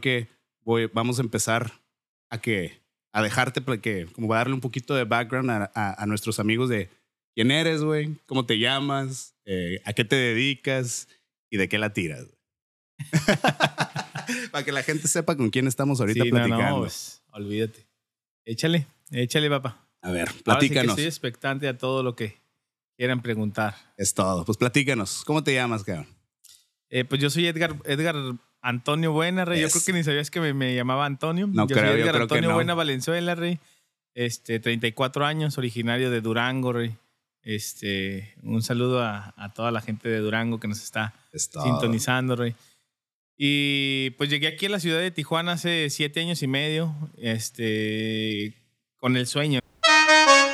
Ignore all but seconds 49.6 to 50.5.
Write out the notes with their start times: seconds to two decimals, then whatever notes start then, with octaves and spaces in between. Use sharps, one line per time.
49.84 E5
49.88 D#4 D#5
50.08 D#4 D#5
50.27 C#4 C#5